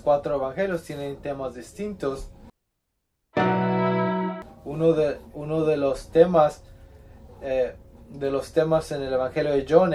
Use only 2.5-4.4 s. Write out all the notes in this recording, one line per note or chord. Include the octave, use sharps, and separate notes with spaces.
B2 F#3 D#4 E4 D5 F#5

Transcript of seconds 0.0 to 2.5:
cuatro evangelios tienen temas distintos.